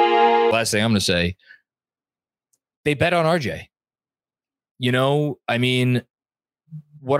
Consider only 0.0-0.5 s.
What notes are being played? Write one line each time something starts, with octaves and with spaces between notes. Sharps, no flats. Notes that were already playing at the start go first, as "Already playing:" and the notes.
Already playing: A#3 F4 G#4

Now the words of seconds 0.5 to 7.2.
last thing I'm going to say. They bet on RJ. You know, I mean, what